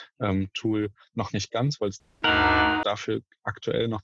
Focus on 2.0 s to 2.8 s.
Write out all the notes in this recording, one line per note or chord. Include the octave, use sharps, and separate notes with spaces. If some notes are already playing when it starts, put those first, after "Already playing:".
D2 G2 D4 D#4 A#4 F#5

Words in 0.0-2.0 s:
ähm, Tool noch nicht ganz, weil es